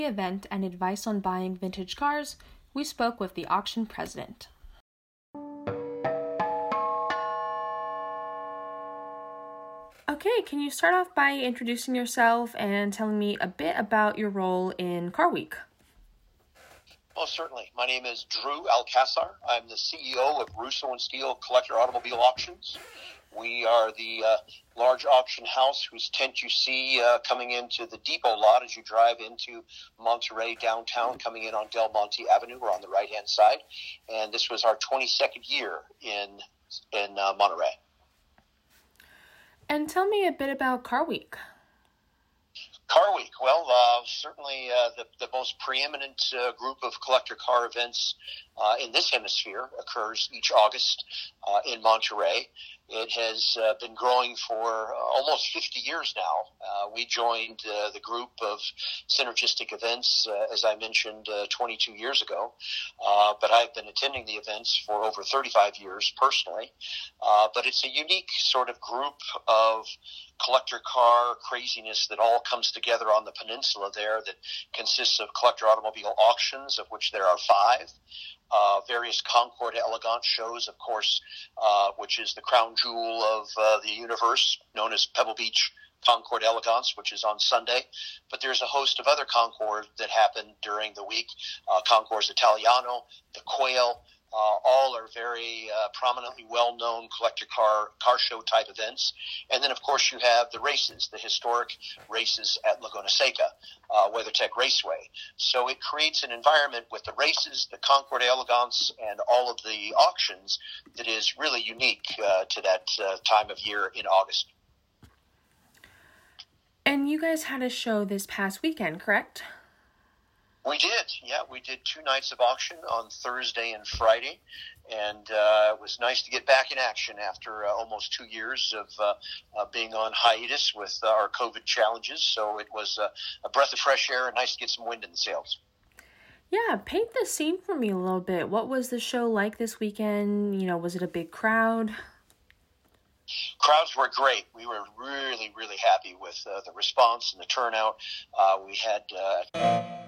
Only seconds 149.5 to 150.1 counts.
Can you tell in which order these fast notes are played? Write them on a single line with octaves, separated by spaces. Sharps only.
E3 A#2 F3